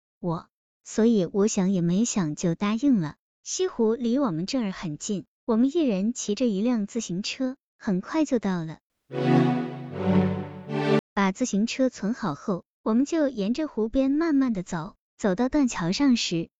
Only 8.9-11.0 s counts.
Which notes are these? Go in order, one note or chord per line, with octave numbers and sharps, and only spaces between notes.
C#3 E3 B3 F#4
G2 D3 F#3
D3 A3 D4 G4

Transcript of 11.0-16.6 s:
把自行车存好后，我们就沿着湖边慢慢的走，走到断桥上时。